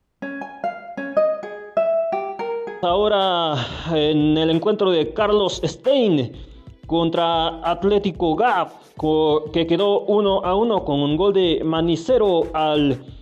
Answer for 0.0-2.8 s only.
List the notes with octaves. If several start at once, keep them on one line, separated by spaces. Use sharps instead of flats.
C#4
G#5
F5
C#4
D#5
G#4
E5
G4
A#4
G#4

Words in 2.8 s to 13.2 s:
ahora en el encuentro de Carlos Stein contra Atlético Gap, que quedó 1 a 1 con un gol de Manicero al